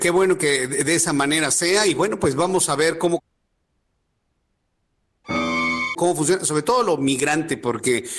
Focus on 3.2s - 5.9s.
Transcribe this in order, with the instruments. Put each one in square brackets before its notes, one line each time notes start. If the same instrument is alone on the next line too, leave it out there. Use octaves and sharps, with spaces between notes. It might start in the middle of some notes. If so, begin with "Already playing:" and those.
[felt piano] B1 E2 D#6 [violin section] C6 D6 [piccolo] C#7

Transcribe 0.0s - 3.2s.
qué bueno que de esa manera sea. Y bueno, pues vamos a ver cómo,